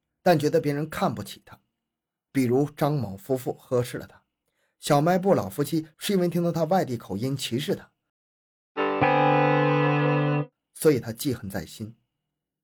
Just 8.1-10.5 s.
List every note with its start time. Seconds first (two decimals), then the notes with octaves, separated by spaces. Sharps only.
8.77 G2 D3
9.02 D3 B3 C4 G5 G#5